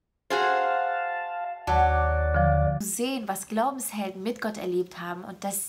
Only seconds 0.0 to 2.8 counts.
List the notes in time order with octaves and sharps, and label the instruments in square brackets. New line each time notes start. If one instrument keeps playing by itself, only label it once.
[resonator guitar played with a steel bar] F#4 G#4 C5 [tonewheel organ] F5 A5
[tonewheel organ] D#2 D5 [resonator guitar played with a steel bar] F#3 [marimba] F#5 A5
[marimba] D3 F3